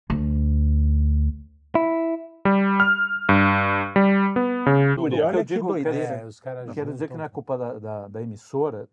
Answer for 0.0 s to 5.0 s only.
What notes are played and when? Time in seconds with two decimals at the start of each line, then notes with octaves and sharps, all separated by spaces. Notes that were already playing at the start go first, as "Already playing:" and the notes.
0.10 D2
1.75 E4
2.45 G3
2.80 F6
3.29 G2
3.96 G3
4.36 B3
4.66 C#3